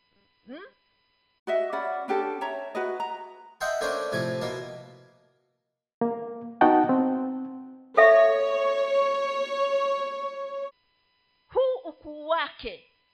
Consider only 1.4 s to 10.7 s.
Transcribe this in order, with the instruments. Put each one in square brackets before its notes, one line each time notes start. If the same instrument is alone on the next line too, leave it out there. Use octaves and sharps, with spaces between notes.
[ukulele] F#4 D#5 E5
C#4 D5 F#5 B5
C#4 D4 G4 A4
C#5 E5 A#5
F#4 B4 D#5
A#5
[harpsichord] D#5 E5 F#5 G5 A5 C6
A3 A#3 C#4 D4 C5 D5
A2 C3 F3 G#5 D6
B2 A#3 A5
[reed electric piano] A#3
B3 D#4 F#4 F#5 G5 A5
C4
[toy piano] A4 E5 [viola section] C#5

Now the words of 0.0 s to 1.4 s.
Hmm?